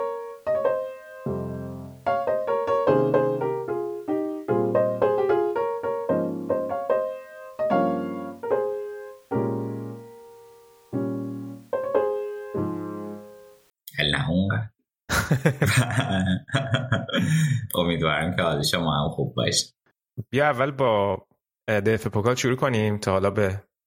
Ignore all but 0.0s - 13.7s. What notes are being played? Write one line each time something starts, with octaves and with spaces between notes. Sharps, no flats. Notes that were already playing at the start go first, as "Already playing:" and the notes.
Already playing: A#4 C#5
D#5
C#5
C5 D#5
F2 C3 G3
C#5 F5
C5 D#5
A#4 C#5
A#4 C#5
C3 D#3 A#3 C#4 G#4 C5
G#4 C5
G4 A#4
F4 G#4
D#4 G4
A#2 G3 C4 F4 G#4
C5 D#5
G#4 C5
G4
F4 G#4
A#4 C#5
A#4 C#5
G#2 F3 A#3 C#4 C5 D#5
C5 D#5
C#5 F5
C5 D#5
D#5
G2 F3 A#3 C#4 C#5 F5
A#4
G#4 C5
A#2 G#3 C#4 G4 A#4
A#2 G3 C#4
C5
C#5
G#4 C5
G#2 F3 G#3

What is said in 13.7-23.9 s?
نه اونقدر امیدوارم که حال شما هم خوب باشه. بیا اول با دف پوکال شروع کنیم تا حالا به